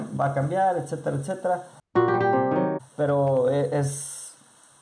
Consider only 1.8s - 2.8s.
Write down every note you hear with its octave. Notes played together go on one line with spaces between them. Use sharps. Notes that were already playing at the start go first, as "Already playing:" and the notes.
A#2 F#4
G4
G3
G4
C3
D#3 F#3